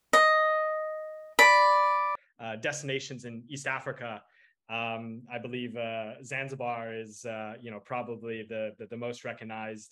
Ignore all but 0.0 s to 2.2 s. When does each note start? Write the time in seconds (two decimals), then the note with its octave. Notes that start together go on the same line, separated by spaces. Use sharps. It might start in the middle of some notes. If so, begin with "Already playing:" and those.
0.13 D#5
1.39 D5 B5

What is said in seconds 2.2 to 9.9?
uh, destinations in East Africa, um, I believe uh, Zanzibar is, uh, you know, probably the, the, the most recognized